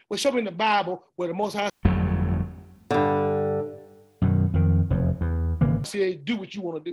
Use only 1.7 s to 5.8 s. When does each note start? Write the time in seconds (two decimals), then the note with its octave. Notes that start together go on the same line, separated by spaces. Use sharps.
1.85 G1 F2 F#3 A3
2.91 G2 D3
4.22 F#2 B2 D#3
4.54 F2 D#3
4.90 F1 E2
5.21 E2
5.61 G#1 C#3 E3 A#3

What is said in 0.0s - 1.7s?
Well, show me in the Bible where the Most High